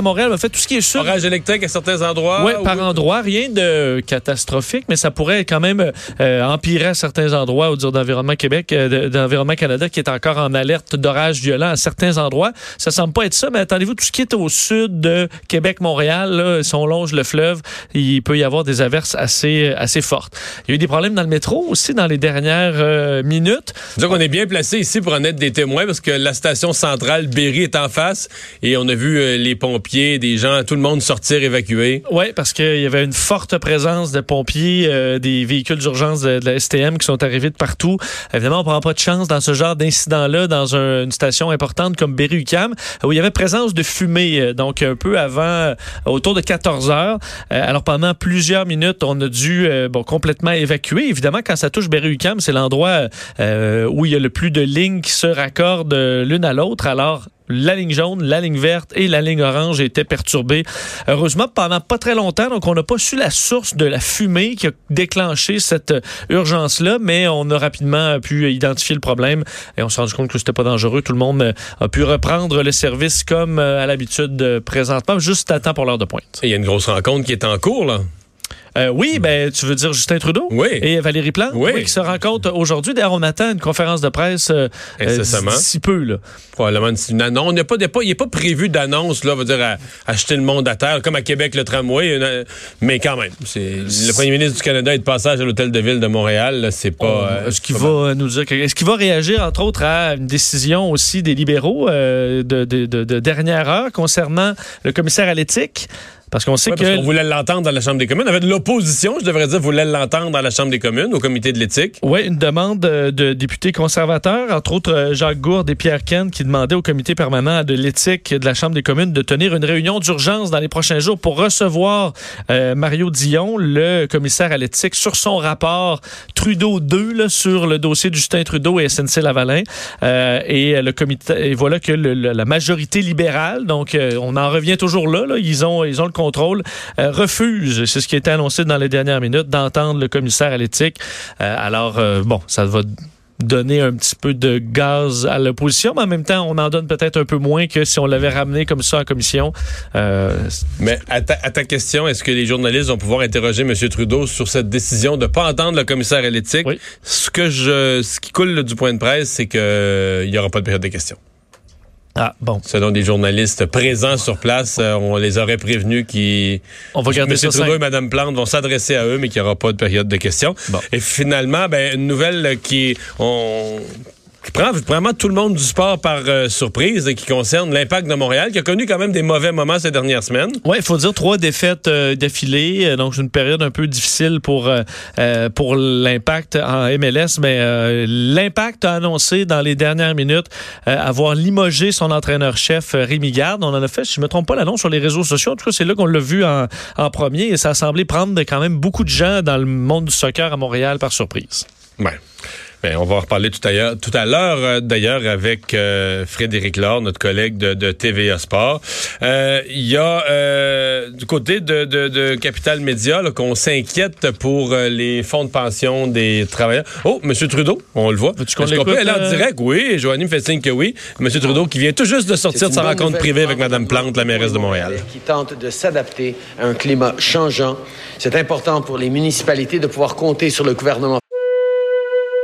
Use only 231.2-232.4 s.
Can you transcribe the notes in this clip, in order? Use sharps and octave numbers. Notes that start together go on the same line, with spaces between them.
B4